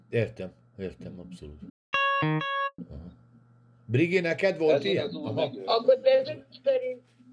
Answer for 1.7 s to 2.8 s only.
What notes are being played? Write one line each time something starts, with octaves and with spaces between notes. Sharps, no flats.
C#5
D#3
C#5